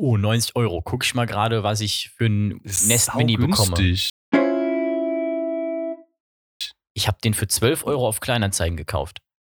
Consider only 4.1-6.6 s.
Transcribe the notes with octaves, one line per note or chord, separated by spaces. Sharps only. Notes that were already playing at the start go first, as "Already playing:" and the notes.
C#4 E4 F4 C5 C#5